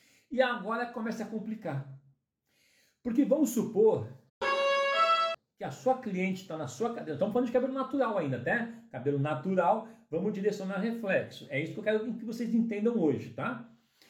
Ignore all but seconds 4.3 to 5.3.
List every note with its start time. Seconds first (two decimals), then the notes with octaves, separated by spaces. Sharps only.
4.42 C#5
4.94 E5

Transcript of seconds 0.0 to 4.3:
E agora começa a complicar. Porque vamos supor